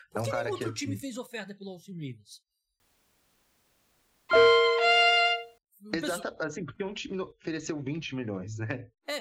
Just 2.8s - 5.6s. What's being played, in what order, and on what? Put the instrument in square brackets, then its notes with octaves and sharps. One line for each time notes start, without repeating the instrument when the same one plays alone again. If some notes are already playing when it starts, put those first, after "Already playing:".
[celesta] A#4 E5 F6 [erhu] C6
[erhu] F5